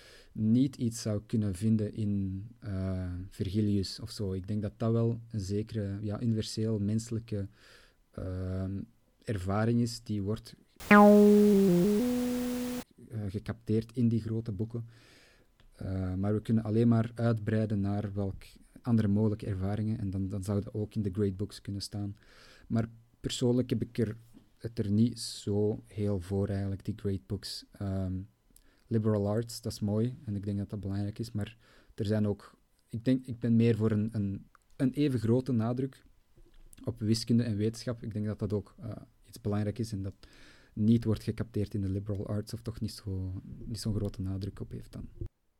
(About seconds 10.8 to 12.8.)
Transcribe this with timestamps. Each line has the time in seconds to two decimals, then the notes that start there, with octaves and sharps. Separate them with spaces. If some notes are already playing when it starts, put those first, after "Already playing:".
10.91 G#3
11.53 G3
11.68 F3
11.84 G#3
11.99 B3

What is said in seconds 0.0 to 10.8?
niet iets zou kunnen vinden in eh, Virgilius of zo. Ik denk dat dat wel een zekere, ja, universeel menselijke ehm, ervaring is die wordt